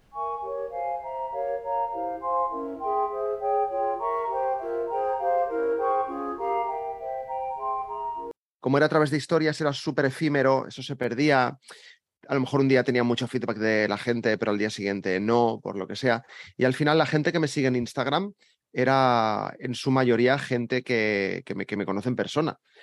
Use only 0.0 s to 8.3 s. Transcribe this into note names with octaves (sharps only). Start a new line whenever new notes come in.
A#4 E5 G#5 C#6
G4 A#4 C#5
C5 F5 G#5
C5 E5 A#5
G4 A#4 C#5 F5
A#4 C#5 F5 A#5
E4 G4 C5 F5
C5 F5 G#5 C6
C#4 E4 A#4 E5
G#4 E5 G5 C6
G#4 C5 E5
G#4 C#5 G5
F4 G#4 C#5 G5
A#4 E5 A#5 C#6
G4 C5 G5
F4 A#4 E5
G#4 C5 G5 A#5
G4 C5 F5
C#4 E4 A#4
G#4 C5 G5 C#6
C#4 F4 G#4
G4 A#4 F5 A#5
A#4 E5 G5
C5 E5 G5
C5 G5 A#5
G#4 E5 G5 C6
G#4 E5 A#5
C#4 F4 A#4